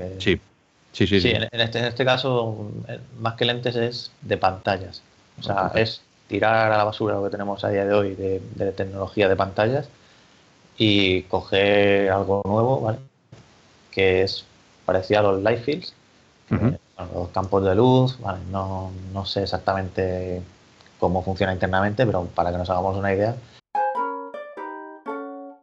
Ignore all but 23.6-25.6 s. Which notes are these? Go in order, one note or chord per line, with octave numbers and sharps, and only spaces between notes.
B4 C5 G#5
C#4 A#4 B5
D5
D#4 G4 B4
C#4 A4 F#5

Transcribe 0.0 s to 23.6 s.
Sí, sí, sí. Sí, En, este, en este caso, eh, más que lentes es de pantallas. O sea, es tirar a la basura lo que tenemos a día de hoy de, de tecnología de pantallas y coger algo nuevo, ¿vale? que es parecido a los light fields, los campos de luz, no, sé exactamente cómo funciona internamente, pero para que nos hagamos una idea,